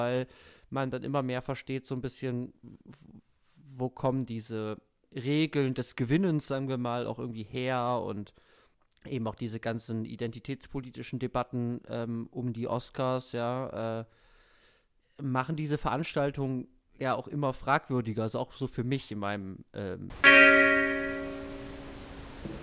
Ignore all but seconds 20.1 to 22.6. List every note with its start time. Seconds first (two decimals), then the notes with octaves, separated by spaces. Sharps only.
20.24 C#4 G4 D#5